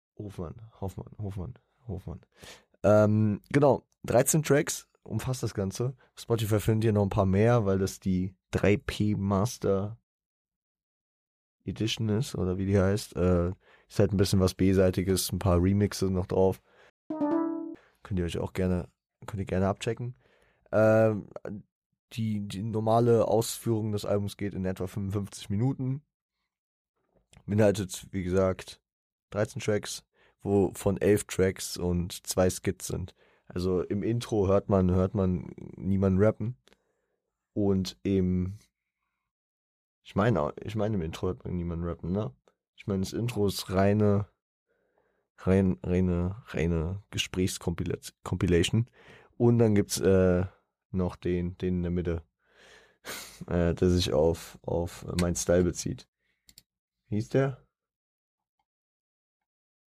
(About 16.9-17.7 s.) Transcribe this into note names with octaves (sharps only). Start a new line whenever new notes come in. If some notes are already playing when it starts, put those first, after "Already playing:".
D#4
D4
E4